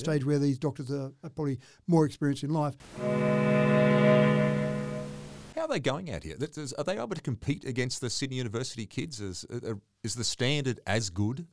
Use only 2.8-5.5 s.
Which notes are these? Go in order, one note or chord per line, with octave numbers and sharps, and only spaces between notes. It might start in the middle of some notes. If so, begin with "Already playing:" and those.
B2 D3 G#3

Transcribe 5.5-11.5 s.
How are they going out here? Are they able to compete against the Sydney University kids? Is, uh, is the standard as good?